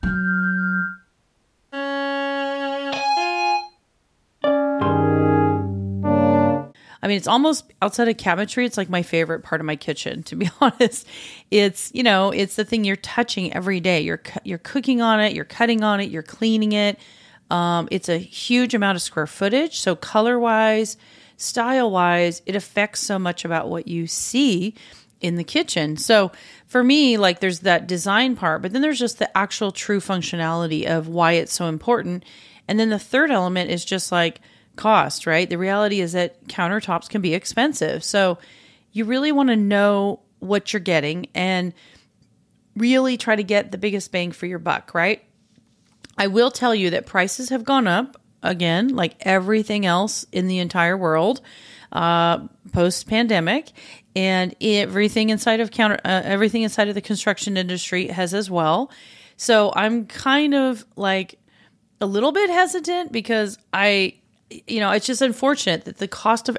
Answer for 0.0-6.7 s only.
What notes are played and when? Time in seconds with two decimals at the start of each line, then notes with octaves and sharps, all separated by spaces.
0.03 F#3 F6 G6
1.73 C#4
2.93 G#5
3.17 F4
4.44 C#4 D5
4.81 G2 D#3 G3 G#4 C6
6.04 C#3 A#3 D4